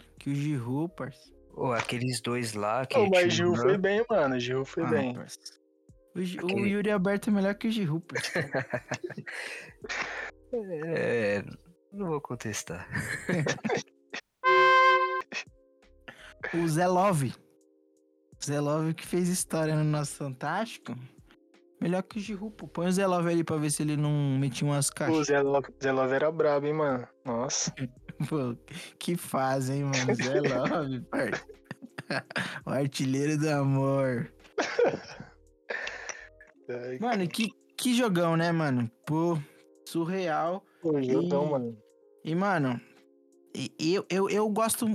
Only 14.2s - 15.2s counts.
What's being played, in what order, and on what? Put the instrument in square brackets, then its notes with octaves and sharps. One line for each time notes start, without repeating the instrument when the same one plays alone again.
[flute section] F#4 [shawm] C5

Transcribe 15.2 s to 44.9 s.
o Zé Love. Zé Love que fez história no nosso Fantástico. Melhor que o Giroud, pô. Põe o Zé Love ali pra ver se ele não metia umas O caixas. Zé Love, Zé Love era brabo, hein, mano. Nossa. Pô, que faz, hein, mano? Zé Love, parceiro. o artilheiro do amor. Ai, Mano, que, que jogão, né, mano? Pô, surreal. Pô, jogão, E- mano. E, mano, eu, eu, eu gosto.